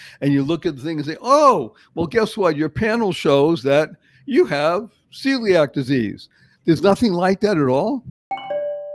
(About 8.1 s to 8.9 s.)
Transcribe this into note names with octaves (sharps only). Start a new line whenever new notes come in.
G5
C6
G5
D5